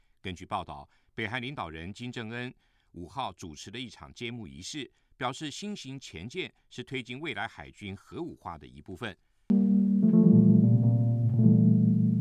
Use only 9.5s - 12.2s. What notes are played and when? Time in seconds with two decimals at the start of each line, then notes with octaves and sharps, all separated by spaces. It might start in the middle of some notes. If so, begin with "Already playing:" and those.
Already playing: G3 A#3
10.03 F3 A3
10.13 F3 A3
10.23 E3 G3
10.33 A#2
10.63 A#2
10.73 C3
10.83 A#2
11.23 A2
11.34 A#2
11.38 A3
11.44 E3 G3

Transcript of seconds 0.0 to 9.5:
根据报道，北韩领导人金正恩。五号主持的一场揭幕仪式，表示新型潜舰是推进未来海军核武化的一部分。